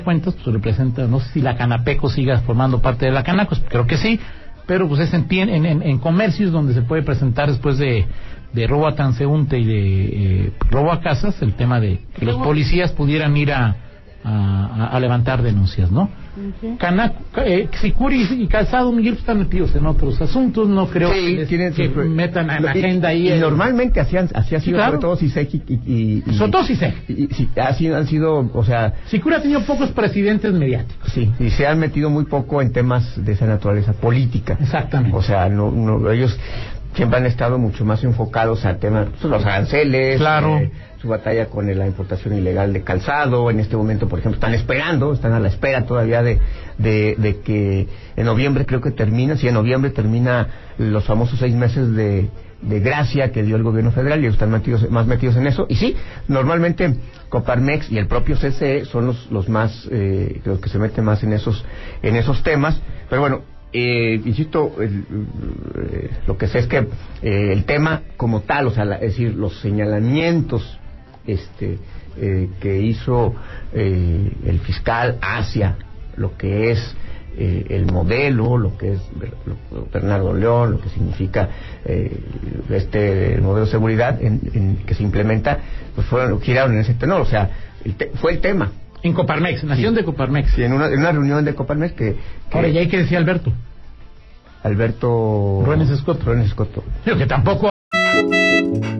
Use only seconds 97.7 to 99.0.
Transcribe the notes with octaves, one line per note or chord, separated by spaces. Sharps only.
F#3 E5
C#4 E4 G#4
F#3 E5
C#4 E4 G#4
A2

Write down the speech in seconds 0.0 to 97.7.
cuentas, pues representa, no sé si la Canapeco siga formando parte de la Canaco, creo que sí, pero pues es en, en- en comercios donde se puede presentar después de, de robo a transeúnte y de eh, robo a casas, el tema de que los policías pudieran ir a, a, a levantar denuncias, ¿no? Ujú. Canaco, eh, Sicuri y Calzado Miguel están metidos en otros asuntos, no creo Sí, que, tienen metan en la y- agenda ahí. Y, el- normalmente hacían, así ha sido, claro. sobre todo Sisek y, y, y- y- Sobre todo Sisek. y- y- sí, así han sido, o sea, Sicuri ha tenido pocos presidentes mediáticos. sí, y se han metido muy poco en temas de esa naturaleza política. Exactamente. O sea, no, no, ellos siempre han estado mucho más enfocados al tema, pues, los aranceles, Claro. eh, su batalla con la importación ilegal de calzado. En este momento, por ejemplo, están esperando, están a la espera todavía de, de, de que en noviembre creo que termina, si en noviembre termina los famosos seis meses de, de gracia que dio el gobierno federal y ellos están metidos, más metidos en eso. Y sí, normalmente Coparmex y el propio CCE son los, los más, eh, los que se meten más en esos, en esos temas. Pero bueno, eh, insisto, el- eh, lo que sé es que eh, el tema como tal, o sea, la- es decir, los señalamientos este, eh, que hizo el fiscal hacia lo que es el modelo, lo que es lo- Bernardo León, lo que significa este modelo de seguridad en que se implementa, pues fueron, giraron en ese tenor, o sea, el te- fue el tema. En Coparmex, nación de Coparmex. Sí, en una, en una reunión de Coparmex que, que Ahora, ¿y ahí qué decía Alberto? Alberto Ruénes Escoto. Ruénes Escoto. Digo, que tampoco